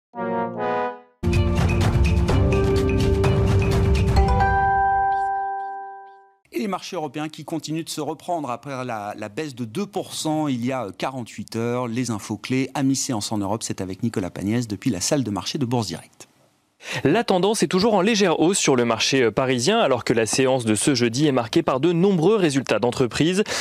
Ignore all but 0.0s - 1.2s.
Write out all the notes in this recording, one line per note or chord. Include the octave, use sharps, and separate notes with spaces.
A#2 F3 F#3 A#3
G#3 B3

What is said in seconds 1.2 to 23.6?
Les marchés européens qui continuent de se reprendre après la, baisse de 2% il y a 48 heures. Les infos clés à mi-séance en Europe, c'est avec Nicolas Pagnès depuis la salle de marché de Bourse Direct. La tendance est toujours en légère hausse sur le marché euh, parisien alors que la séance de ce jeudi est marquée par de nombreux résultats d'entreprise.